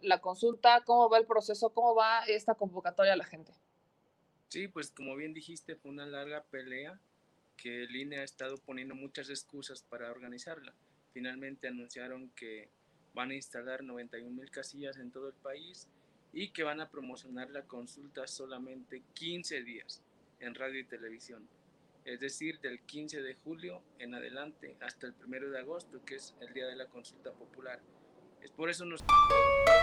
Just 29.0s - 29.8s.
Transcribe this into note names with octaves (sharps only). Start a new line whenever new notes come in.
D6
C#5
E5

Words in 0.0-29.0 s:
la consulta? ¿Cómo va el proceso? ¿Cómo va esta convocatoria a la gente? Sí, pues como bien dijiste, fue una larga pelea que el INE ha estado poniendo muchas excusas para organizarla. Finalmente anunciaron que van a instalar 91 mil casillas en todo el país y que van a promocionar la consulta solamente 15 días en radio y televisión es decir, del 15 de julio en adelante hasta el 1 de agosto, que es el día de la consulta popular. Es por eso